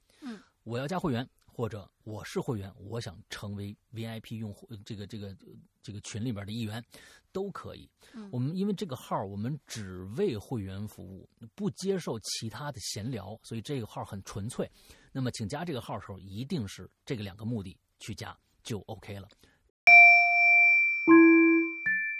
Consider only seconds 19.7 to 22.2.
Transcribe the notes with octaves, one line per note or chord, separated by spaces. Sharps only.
F5 D7
E4 C6 G#6
A6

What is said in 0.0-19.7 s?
嗯，我要加会员。或者我是会员，我想成为 VIP 用户，这个这个 这个群里边的一员，都可以。我们因为这个号我们只为会员服务，不接受其他的闲聊，所以这个号很纯粹。那么，请加这个号的时候，一定是这个两个目的去加就 OK 了，